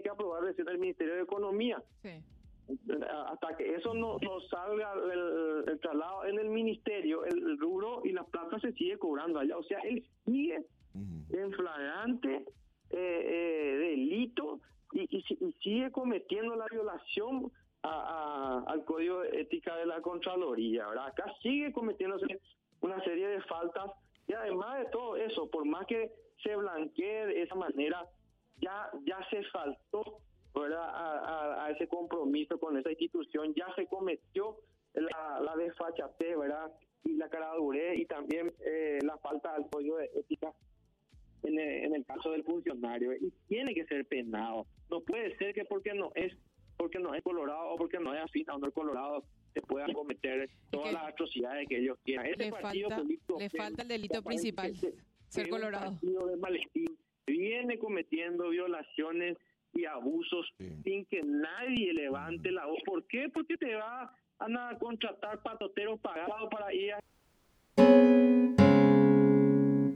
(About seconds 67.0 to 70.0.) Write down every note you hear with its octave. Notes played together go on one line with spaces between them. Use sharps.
B3 C4 G#4 C#5
C#3 G#3 B3 C4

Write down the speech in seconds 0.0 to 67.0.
que aprobar el Ministerio de Economía. Sí hasta que eso no, no salga el, traslado en el ministerio, el, rubro y la plata se sigue cobrando allá. O sea, él sigue en flagrante eh, eh, delito y, sigue cometiendo la violación al código de ética de la Contraloría. ¿verdad? Acá sigue cometiéndose una serie de faltas y además de todo eso, por más que se blanquee de esa manera, ya, ya se faltó a, a, ese compromiso con esa institución, ya se cometió la, la desfachatez, ¿verdad? Y la caradurez y también eh, la falta al código de ética en el, en el caso del funcionario. Y tiene que ser penado. No puede ser que porque no es porque no es colorado o porque no es afín a honor colorado se puedan cometer todas que las atrocidades que ellos quieran. Este le partido falta- político le falta el delito principal, que se- ser que colorado. partido de Malestín viene cometiendo violaciones y abusos Sí. sin que nadie levante la voz. ¿Por qué? Porque te va a contratar patoteros pagados para ir a